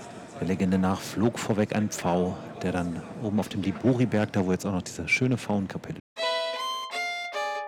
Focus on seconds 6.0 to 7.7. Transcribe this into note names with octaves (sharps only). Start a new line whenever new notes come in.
B4 E5
C6
F5
G#4 D5